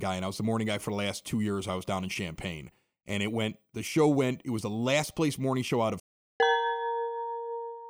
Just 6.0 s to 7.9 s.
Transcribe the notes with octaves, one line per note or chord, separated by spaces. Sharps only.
A#4 A#5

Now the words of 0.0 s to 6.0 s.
guy. And I was the morning guy for the last two years. I was down in Champaign. And it went, the show went, it was the last place morning show out of